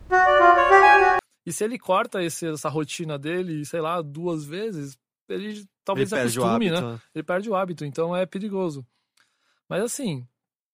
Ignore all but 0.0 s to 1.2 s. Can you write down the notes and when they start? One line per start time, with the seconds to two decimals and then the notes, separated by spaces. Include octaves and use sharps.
0.12 F#4
0.26 D5
0.40 F4
0.57 C#5
0.70 G4
0.83 G#5
1.00 F#4